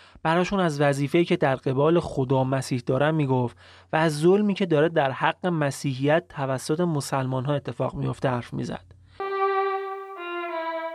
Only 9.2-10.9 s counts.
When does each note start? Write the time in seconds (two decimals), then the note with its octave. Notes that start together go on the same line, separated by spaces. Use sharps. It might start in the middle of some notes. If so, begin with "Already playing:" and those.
Already playing: G4
10.18 F4
10.51 E4